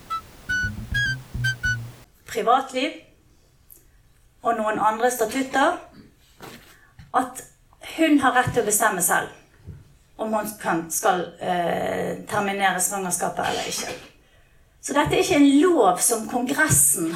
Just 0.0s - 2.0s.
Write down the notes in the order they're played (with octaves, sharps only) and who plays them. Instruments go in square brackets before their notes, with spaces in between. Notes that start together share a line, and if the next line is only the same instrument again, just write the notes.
[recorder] E6
[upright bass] G2 [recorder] F#6
[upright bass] G#2
A2
B2
[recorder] G#6
[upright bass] C3 [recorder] G6
[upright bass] B2
[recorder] G6
[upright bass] A#2 [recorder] F#6